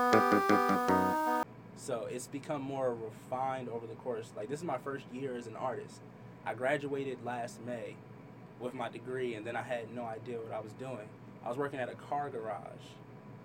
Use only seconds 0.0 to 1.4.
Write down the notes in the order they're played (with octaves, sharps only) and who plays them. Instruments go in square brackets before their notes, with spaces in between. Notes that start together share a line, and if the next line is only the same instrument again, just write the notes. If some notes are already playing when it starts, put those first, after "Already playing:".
Already playing: [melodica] B3
[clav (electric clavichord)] A2 [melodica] G4
[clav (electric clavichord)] G#2
[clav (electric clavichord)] G#2 [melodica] B3
[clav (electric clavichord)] G2
[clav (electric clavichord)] F#2 [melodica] D#4
[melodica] B3